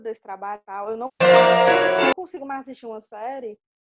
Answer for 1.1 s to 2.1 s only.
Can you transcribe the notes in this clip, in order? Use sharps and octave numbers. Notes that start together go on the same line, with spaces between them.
F3 A#3 C5 D5 E5 F#5
A#4 D5 D6
E4 F#4 C#5
C4 F4 A4